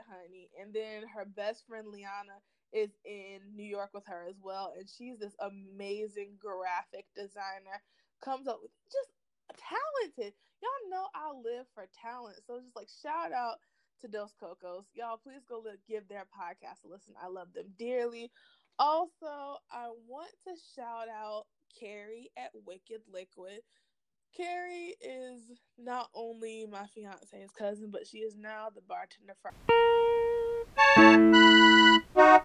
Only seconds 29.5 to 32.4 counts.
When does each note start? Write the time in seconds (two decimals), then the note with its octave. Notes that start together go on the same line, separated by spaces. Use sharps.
29.69 A#4
30.78 C#5 A5
30.97 A3 E4
31.33 B5 F#6
32.17 D#4 F#4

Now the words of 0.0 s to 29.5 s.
honey. And then her best friend Liana is in New York with her as well, and she's this amazing graphic designer. Comes up with just talented. Y'all know I live for talent, so just like shout out to Dos Cocos. Y'all, please go look, give their podcast a listen. I love them dearly. Also, I want to shout out Carrie at Wicked Liquid. Carrie is not only my fiance's cousin, but she is now the bartender for